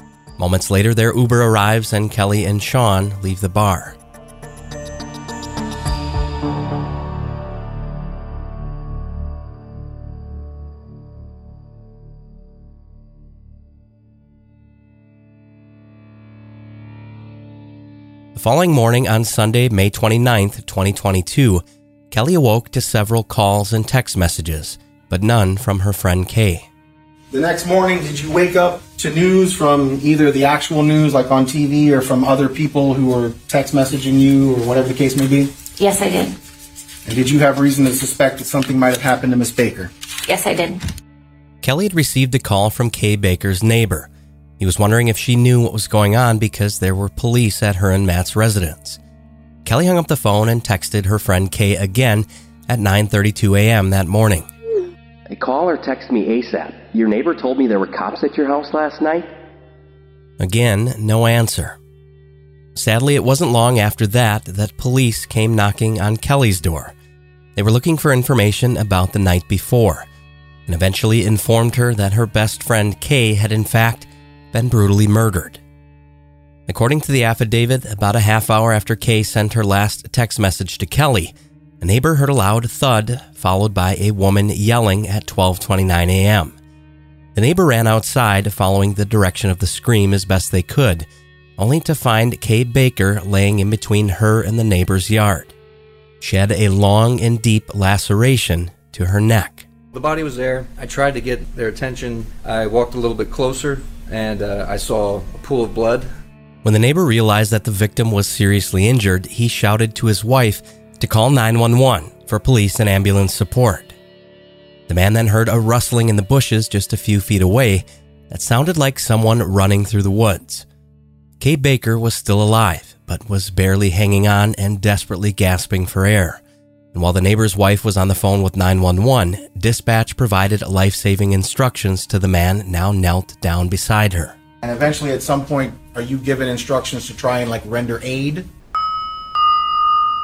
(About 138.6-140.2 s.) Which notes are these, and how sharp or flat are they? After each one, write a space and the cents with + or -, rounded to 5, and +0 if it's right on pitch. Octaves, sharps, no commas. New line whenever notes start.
D#6 +45
D#6 -25